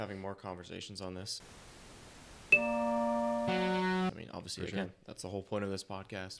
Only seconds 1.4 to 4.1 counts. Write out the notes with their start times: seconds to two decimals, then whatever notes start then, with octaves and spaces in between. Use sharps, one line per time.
2.52 A#3 D5 E7
3.48 F#3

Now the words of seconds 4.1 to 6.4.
I mean, obviously, For sure. again, that's the whole point of this podcast.